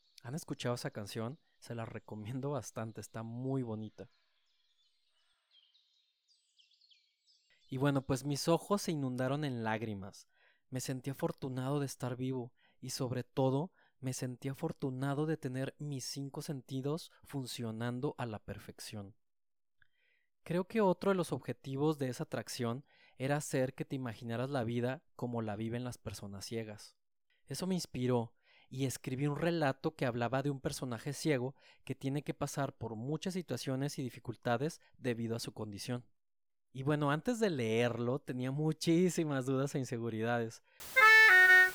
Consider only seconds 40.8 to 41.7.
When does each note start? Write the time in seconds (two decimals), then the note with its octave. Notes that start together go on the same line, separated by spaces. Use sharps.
40.96 C5
41.01 A4
41.29 F#4
41.48 F#4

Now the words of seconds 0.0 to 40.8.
¿Han escuchado esa canción? Se la recomiendo bastante, está muy bonita. Y bueno, pues mis ojos se inundaron en lágrimas. Me sentí afortunado de estar vivo y sobre todo me sentí afortunado de tener mis cinco sentidos funcionando a la perfección. Creo que otro de los objetivos de esa atracción era hacer que te imaginaras la vida como la viven las personas ciegas. Eso me inspiró y escribí un relato que hablaba de un personaje ciego que tiene que pasar por muchas situaciones y dificultades debido a su condición. Y bueno, antes de leerlo tenía muchísimas dudas e inseguridades,